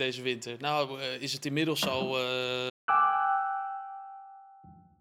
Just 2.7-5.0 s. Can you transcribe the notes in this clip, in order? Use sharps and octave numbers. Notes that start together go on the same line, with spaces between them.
G5 G#5 D6 E6 F#6